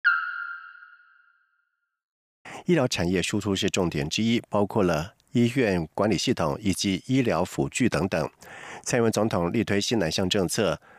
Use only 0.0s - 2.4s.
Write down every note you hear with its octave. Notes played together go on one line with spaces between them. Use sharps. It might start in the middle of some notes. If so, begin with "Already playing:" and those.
E6 F6 G6